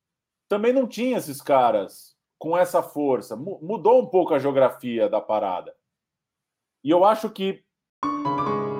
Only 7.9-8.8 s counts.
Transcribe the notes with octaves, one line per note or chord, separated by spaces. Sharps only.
D4 C#6
C#3 B5
D6
G#3 C#6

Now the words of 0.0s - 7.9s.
também não tinha esses caras com essa força. Mudou um pouco a geografia da parada. E eu acho que